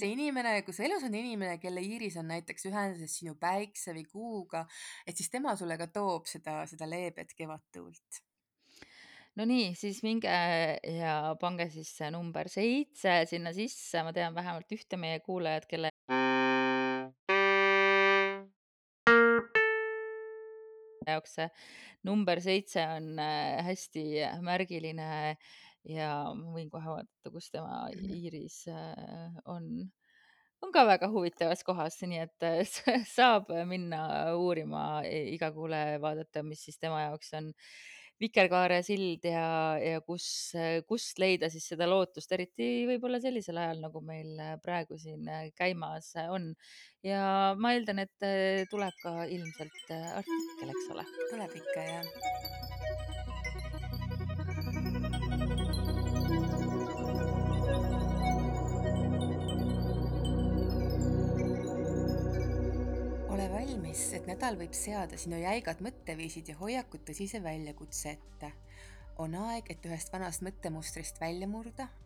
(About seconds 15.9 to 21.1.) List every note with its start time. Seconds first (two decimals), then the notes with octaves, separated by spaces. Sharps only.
16.10 C3
17.29 G3
19.07 A#3
19.55 A4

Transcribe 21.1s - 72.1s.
jaoks see number seitse on äh, hästi märgiline ja ma võin kohe vaadata, kus tema Mhm. iiris äh, on on ka väga huvitavas kohas, nii et äh, saab minna uurima, i- iga kuulaja vaadata, mis siis tema jaoks on Vikerkaare sild ja, ja kus, kust leida siis seda lootust, eriti võib-olla sellisel ajal, nagu meil praegu siin käimas on. ja ma eeldan, et äh, tuleb ka ilmselt äh, artikkel, eks ole. tuleb ikka, jah. Valmis, et nädal võib seada sinu jäigad mõtteviisid ja hoiakud tõsise väljakutse ette. on aeg, et ühest vanast mõttemustrist välja murda.